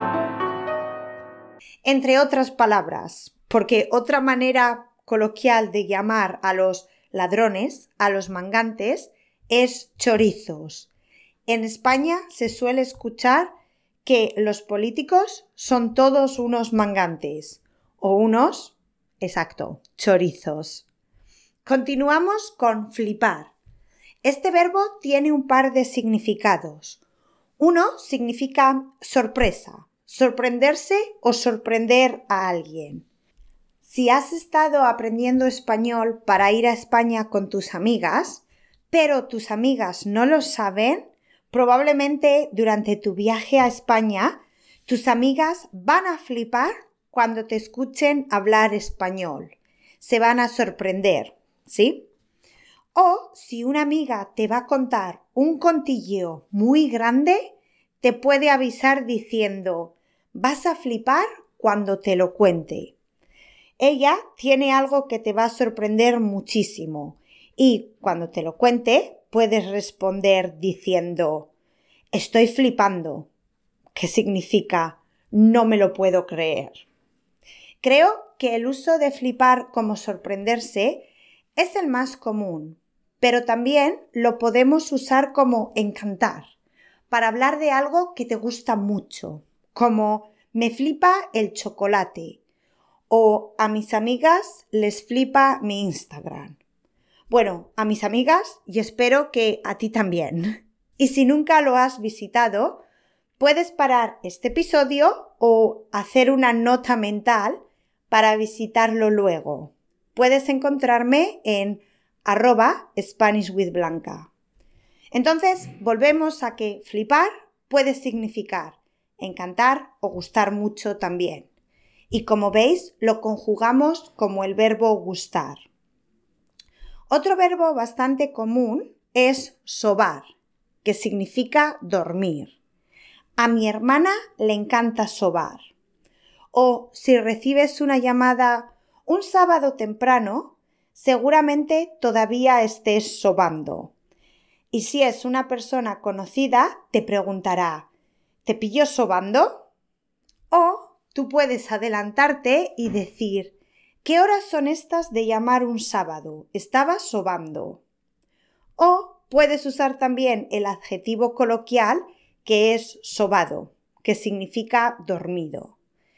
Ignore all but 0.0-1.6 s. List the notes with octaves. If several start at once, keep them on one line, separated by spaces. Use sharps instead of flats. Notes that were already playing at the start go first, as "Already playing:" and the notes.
Already playing: A2 F#3 A3 C4 A4
E4
F#4
D#5